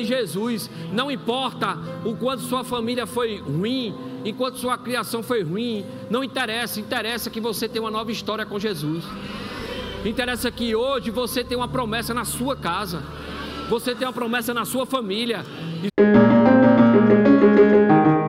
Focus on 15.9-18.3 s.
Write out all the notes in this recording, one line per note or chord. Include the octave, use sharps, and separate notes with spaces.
G#3
A#2
A#2
C4
A#2
A#2
G#3
G#3
C#4
G#3
G#3
G#3
D#3
D#3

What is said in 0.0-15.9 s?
Jesus. Não importa o quanto sua família foi ruim, enquanto sua criação foi ruim, não interessa. Interessa que você tenha uma nova história com Jesus. Interessa que hoje você tem uma promessa na sua casa. Você tem uma promessa na sua família. E